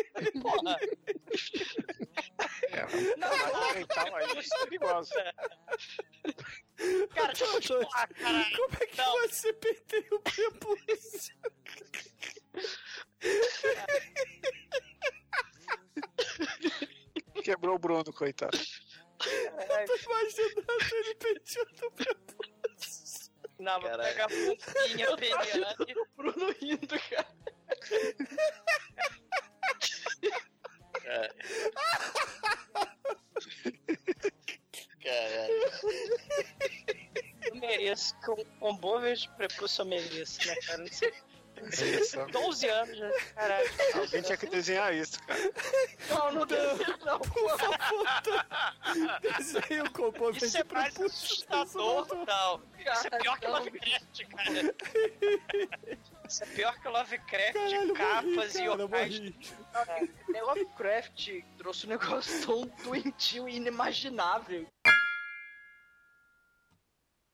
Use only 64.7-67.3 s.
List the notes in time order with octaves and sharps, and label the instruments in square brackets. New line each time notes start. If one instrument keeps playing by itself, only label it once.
[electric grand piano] F6 G#6 C7 D7